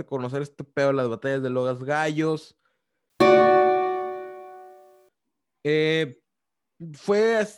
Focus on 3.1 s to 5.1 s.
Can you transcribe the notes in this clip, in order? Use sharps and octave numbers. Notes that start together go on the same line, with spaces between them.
F#4 D5